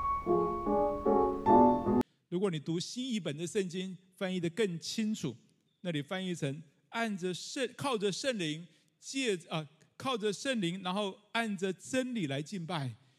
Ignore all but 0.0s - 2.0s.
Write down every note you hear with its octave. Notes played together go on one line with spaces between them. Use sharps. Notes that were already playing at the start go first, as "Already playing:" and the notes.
Already playing: C#6
F3 A3 F4 G#4
G#3 D4 G#4
G#3 C#4 F#4 A4
B2 G#3 D4 F4 A5
B2 G#3 G#4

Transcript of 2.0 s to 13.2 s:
如果你读新译本的圣经，翻译得更清楚，那里翻译成按着圣靠着圣灵借啊，靠着圣灵，然后按着真理来敬拜。